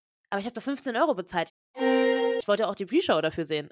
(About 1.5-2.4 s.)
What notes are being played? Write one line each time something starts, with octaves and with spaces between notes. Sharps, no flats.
C4 A#4